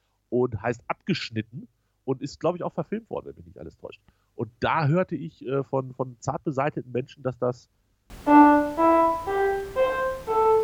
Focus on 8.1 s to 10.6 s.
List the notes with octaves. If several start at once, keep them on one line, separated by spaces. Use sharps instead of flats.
D4
E4
G4
C5
A4